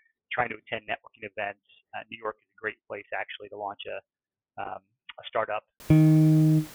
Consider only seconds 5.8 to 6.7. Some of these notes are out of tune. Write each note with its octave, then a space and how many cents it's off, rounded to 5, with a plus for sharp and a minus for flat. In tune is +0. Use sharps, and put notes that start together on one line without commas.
D#3 +5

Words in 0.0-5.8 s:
trying to attend networking events. Uh, New York is a great place actually to launch a, um, a startup